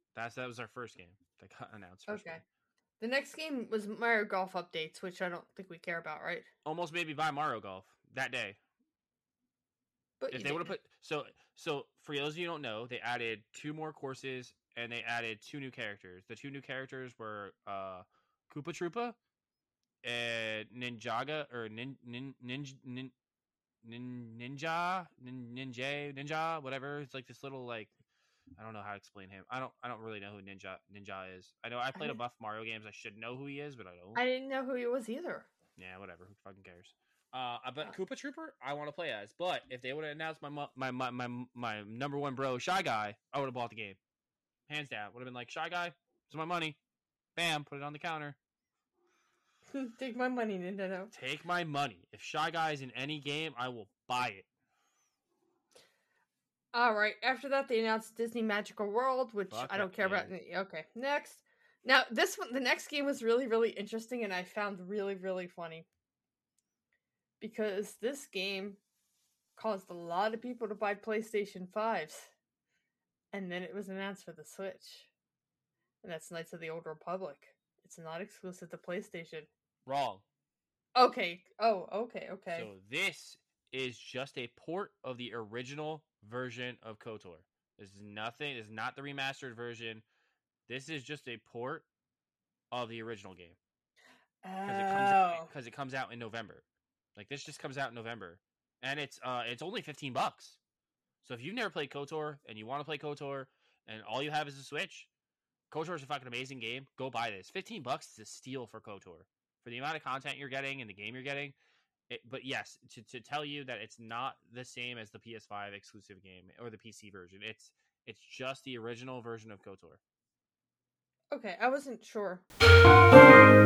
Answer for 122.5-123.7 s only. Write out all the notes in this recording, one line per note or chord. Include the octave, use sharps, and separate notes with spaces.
F2 A#4
G2 F4 F#5
C#2 C4 D4 C5
G#2 D#5